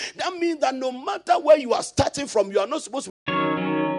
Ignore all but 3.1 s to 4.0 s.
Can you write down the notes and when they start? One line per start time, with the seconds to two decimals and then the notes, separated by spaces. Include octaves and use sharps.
3.28 D#3 F#3 C#4 C#5
3.57 D#3 F#3 C#4